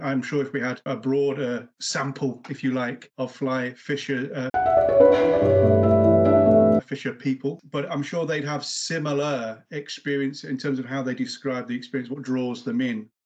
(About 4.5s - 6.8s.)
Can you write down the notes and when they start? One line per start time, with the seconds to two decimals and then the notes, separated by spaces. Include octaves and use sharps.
4.54 F#5
4.66 E5
4.77 D5
4.89 C#5
5.00 D4 B4
5.21 E3
5.34 D5
5.42 G2 C#5
5.63 A3
5.83 E3 E5
6.04 E3
6.25 D4 E5
6.46 A3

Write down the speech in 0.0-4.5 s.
i'm sure if we had a broader sample if you like of fly fisher uh,